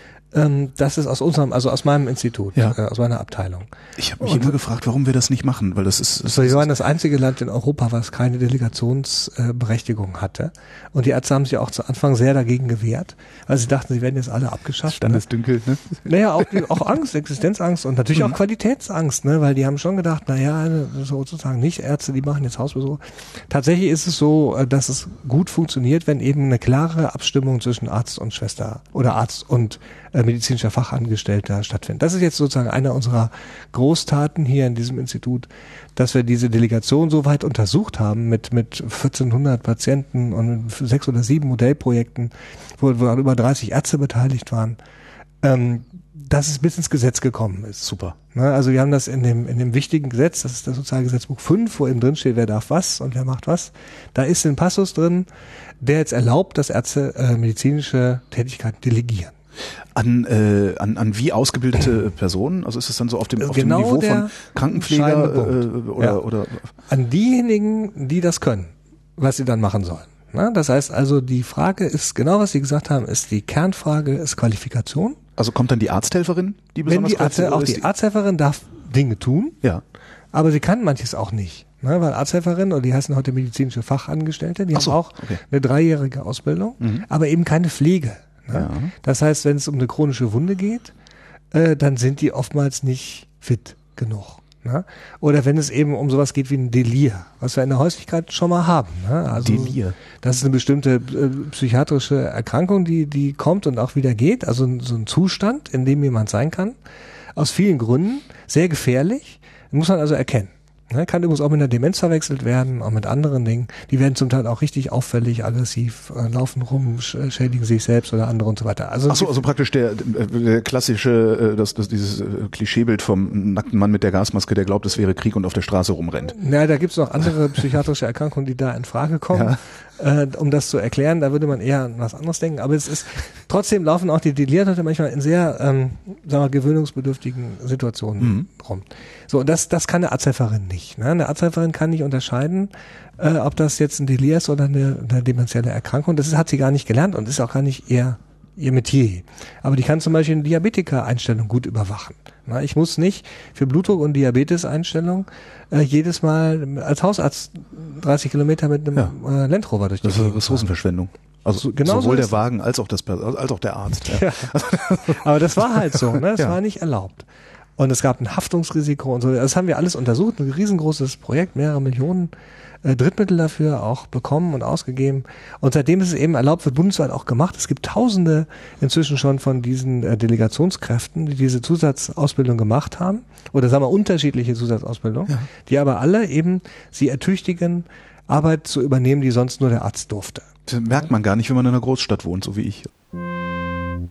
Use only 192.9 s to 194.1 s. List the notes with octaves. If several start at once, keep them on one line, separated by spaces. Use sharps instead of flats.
F2 C5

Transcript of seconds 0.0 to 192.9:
ähm, das ist aus unserem, also aus meinem Institut, ja. äh, aus meiner Abteilung. Ich habe mich und, immer gefragt, warum wir das nicht machen, weil das ist. Das wir waren das einzige Land in Europa, was keine Delegationsberechtigung äh, hatte. Und die Ärzte haben sich auch zu Anfang sehr dagegen gewehrt, weil sie dachten, sie werden jetzt alle abgeschafft. Standesdünkel, ne? Naja, auch, auch Angst, Existenzangst und natürlich mhm. auch Qualitätsangst, ne? weil die haben schon gedacht, naja, sozusagen nicht Ärzte, die machen jetzt Hausbesuche. Tatsächlich ist es so, äh, dass es gut funktioniert, wenn eben eine klare Abstimmung zwischen Arzt und Schwester oder Arzt und äh, medizinischer Fachangestellter stattfindet. Das ist jetzt sozusagen einer unserer Großtaten hier in diesem Institut, dass wir diese Delegation so weit untersucht haben mit, mit 1400 Patienten und sechs oder sieben Modellprojekten, wo, wo über 30 Ärzte beteiligt waren. Ähm, dass es bis ins Gesetz gekommen ist. Super. Ne, also wir haben das in dem, in dem wichtigen Gesetz, das ist das Sozialgesetzbuch 5, wo eben drin steht, wer darf was und wer macht was. Da ist ein Passus drin, der jetzt erlaubt, dass Ärzte äh, medizinische Tätigkeiten delegieren. An, äh, an, an wie ausgebildete Personen? Also ist es dann so auf dem, auf genau dem Niveau von Krankenpfleger äh, oder, ja. oder? An diejenigen, die das können, was sie dann machen sollen. Na, das heißt also, die Frage ist, genau was Sie gesagt haben, ist die Kernfrage, ist Qualifikation. Also kommt dann die Arzthelferin, die besonders Wenn die Arzt, Auch die Arzthelferin darf Dinge tun, ja. aber sie kann manches auch nicht. Ne, weil Arzthelferin, und die heißen heute medizinische Fachangestellte, die so, haben auch okay. eine dreijährige Ausbildung, mhm. aber eben keine Pflege. Ne? Ja. Das heißt, wenn es um eine chronische Wunde geht, äh, dann sind die oftmals nicht fit genug. Ne? Oder wenn es eben um sowas geht wie ein Delir, was wir in der Häuslichkeit schon mal haben. Ne? Also Delir. Das ist eine bestimmte äh, psychiatrische Erkrankung, die, die kommt und auch wieder geht. Also so ein Zustand, in dem jemand sein kann. Aus vielen Gründen. Sehr gefährlich. Muss man also erkennen. Ne, kann übrigens auch mit einer Demenz verwechselt werden, auch mit anderen Dingen. Die werden zum Teil auch richtig auffällig, aggressiv, äh, laufen rum, sch schädigen sich selbst oder andere und so weiter. Also Ach so, also praktisch der, der klassische, äh, das, das, dieses äh, Klischeebild vom nackten Mann mit der Gasmaske, der glaubt, es wäre Krieg und auf der Straße rumrennt. Ja, da gibt's noch andere psychiatrische Erkrankungen, die da in Frage kommen. Ja äh, um das zu erklären. Da würde man eher an was anderes denken. Aber es ist trotzdem laufen auch die Delirte manchmal in sehr, ähm, sagen wir, gewöhnungsbedürftigen Situationen mhm. rum. So, das, das kann eine Arzthelferin nicht. Ne? Eine Arzthelferin kann nicht unterscheiden, äh, ob das jetzt ein Delir ist oder eine, eine dementielle Erkrankung. Das ist, hat sie gar nicht gelernt und ist auch gar nicht ihr ihr Metier. Aber die kann zum Beispiel eine Diabetiker-Einstellung gut überwachen. Na, ich muss nicht für Blutdruck und Diabetes-Einstellung äh, jedes Mal als Hausarzt 30 Kilometer mit einem ja. äh, Land Rover durch die Das ist Ressourcenverschwendung. Also so, genau sowohl so der Wagen als auch das als auch der Arzt. Ja. ja. Aber das war halt so, ne? Das ja. war nicht erlaubt. Und es gab ein Haftungsrisiko und so. Das haben wir alles untersucht, ein riesengroßes Projekt, mehrere Millionen äh, Drittmittel dafür auch bekommen und ausgegeben. Und seitdem ist es eben erlaubt, wird bundesweit auch gemacht. Es gibt Tausende inzwischen schon von diesen äh, Delegationskräften, die diese Zusatzausbildung gemacht haben. Oder sagen wir unterschiedliche Zusatzausbildung, ja. die aber alle eben sie ertüchtigen, Arbeit zu übernehmen, die sonst nur der Arzt durfte. Das merkt man gar nicht, wenn man in einer Großstadt wohnt, so wie ich.